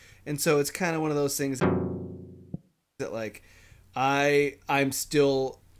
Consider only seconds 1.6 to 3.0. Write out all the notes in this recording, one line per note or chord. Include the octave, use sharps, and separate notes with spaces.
F#2 B2 D3 F3 G3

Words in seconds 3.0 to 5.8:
that like I I'm still